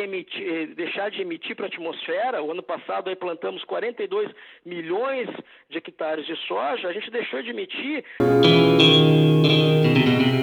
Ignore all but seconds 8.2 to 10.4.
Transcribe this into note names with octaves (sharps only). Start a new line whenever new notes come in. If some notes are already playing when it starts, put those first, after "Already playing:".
Already playing: B2 G#3 C#4 F4 G#4
E3
D#3
D3
D#3
B2
C3
B2
C3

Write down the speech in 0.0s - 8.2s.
emitir, eh, deixar de emitir para a atmosfera. O ano passado aí plantamos 42 milhões de hectares de soja, a gente deixou de emitir